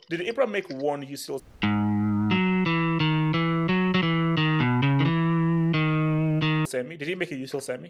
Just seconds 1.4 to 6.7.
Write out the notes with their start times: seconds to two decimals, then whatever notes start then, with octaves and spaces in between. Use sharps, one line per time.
1.63 G#2
2.31 F#3
2.66 E3
3.00 D#3
3.34 E3
3.69 F#3
3.94 F#3
4.03 E3
4.37 D#3
4.60 B2
4.83 C#3
5.00 D#3
5.05 E3
5.74 D#3
6.42 D#3